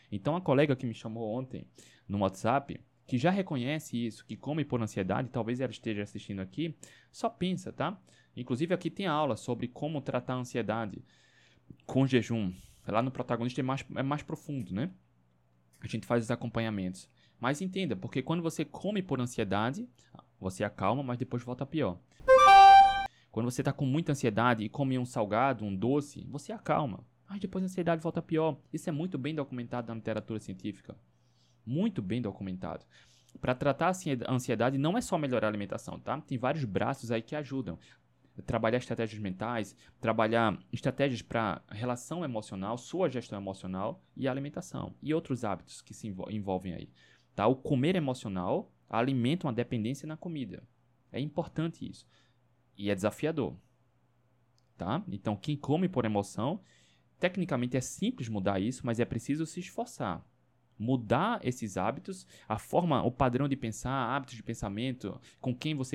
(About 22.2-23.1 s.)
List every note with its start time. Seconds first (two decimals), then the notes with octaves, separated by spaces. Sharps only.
22.28 C5
22.38 D6
22.47 G5